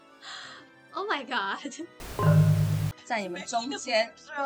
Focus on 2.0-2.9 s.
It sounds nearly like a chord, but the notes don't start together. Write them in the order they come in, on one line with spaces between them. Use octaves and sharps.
G#2 D#3 D3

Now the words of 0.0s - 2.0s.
Oh my god！